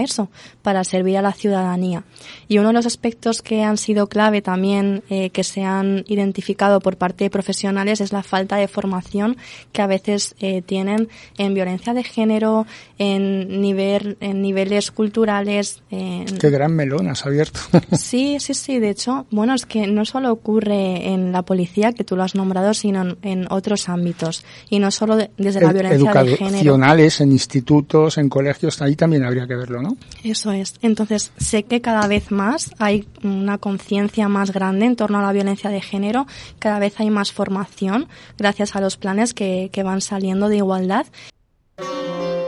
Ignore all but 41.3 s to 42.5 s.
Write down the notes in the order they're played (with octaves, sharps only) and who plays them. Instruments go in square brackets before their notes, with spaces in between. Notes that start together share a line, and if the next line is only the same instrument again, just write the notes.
[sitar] F#3 C4 [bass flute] F#4
[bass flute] D4
F3
[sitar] G4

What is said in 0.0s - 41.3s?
eso, para servir a la ciudadanía. Y uno de los aspectos que han sido clave también, eh, que se han identificado por parte de profesionales, es la falta de formación que a veces eh, tienen en violencia de género, en nivel, en niveles culturales. En... Qué gran melón has abierto. sí, sí, sí. De hecho, bueno, es que no solo ocurre en la policía, que tú lo has nombrado, sino en, en otros ámbitos. Y no solo de, desde la violencia de género. En institutos, en colegios, ahí también habría que verlo, ¿no? Eso es. Entonces, sé que cada vez más hay una conciencia más grande en torno a la violencia de género. Cada vez hay más formación gracias a los planes que, que van saliendo de igualdad